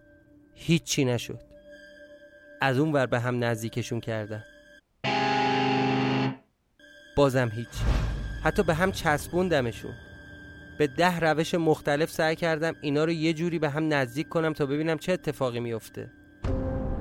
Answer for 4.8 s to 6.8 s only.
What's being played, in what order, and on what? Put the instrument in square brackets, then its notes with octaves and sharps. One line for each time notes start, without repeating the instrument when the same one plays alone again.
[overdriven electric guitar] C3 G#3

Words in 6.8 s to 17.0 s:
بازم هیچی. حتی به هم چسبوندمشون. به ده روش مختلف سعی کردم اینا رو یه جوری به هم نزدیک کنم تا ببینم چه اتفاقی میفته.